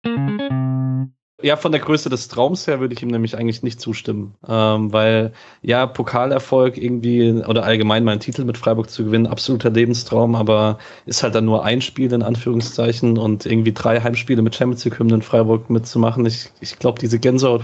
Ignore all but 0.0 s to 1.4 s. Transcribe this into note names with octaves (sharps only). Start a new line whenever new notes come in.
A#3
C#3
G#3
C#4
C3